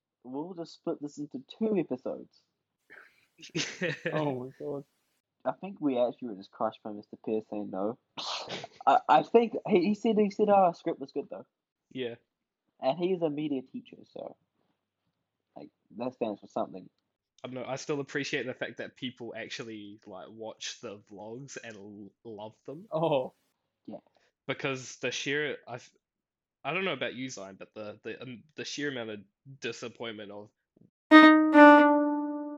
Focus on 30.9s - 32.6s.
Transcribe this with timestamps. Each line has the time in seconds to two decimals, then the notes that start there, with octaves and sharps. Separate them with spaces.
31.12 D#4
31.54 D4